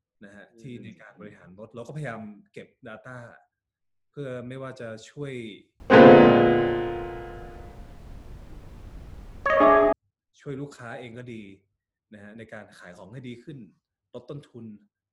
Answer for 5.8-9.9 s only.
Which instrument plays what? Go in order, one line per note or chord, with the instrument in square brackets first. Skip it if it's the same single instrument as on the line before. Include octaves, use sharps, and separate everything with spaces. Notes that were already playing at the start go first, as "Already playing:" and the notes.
[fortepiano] A#2 D3 G#3 B3 C4
[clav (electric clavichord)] C#5 D#5
[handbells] D4 E5 D6 [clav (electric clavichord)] G#4